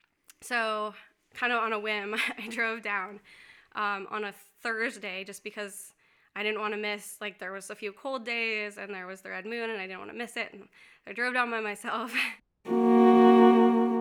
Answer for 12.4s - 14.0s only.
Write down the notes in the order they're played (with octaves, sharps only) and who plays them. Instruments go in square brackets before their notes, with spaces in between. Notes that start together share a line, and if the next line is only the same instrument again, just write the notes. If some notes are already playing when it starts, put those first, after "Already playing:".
[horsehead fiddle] A#3 F#4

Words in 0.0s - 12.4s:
so, kind of on a whim, I drove down um, on a Thursday just because I didn't want to miss, like, there was a few cold days and there was the red moon and I didn't want to miss it. And I drove down by myself